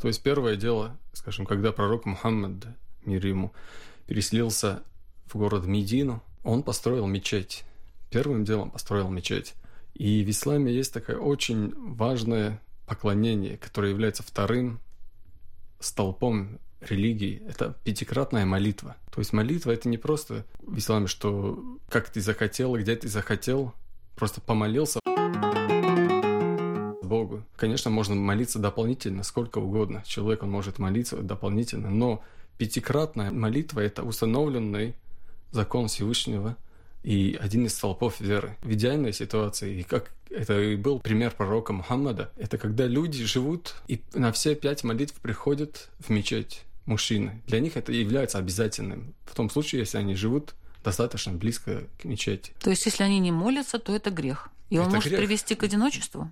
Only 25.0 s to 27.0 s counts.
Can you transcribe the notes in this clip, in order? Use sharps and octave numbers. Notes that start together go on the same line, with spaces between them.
F#4
F3 G#4
G#2
G#4
G#2 A4
F3 G#4
F#4
F3
F4
G#2 F#4
G#2 G#4
F3
F3
G#2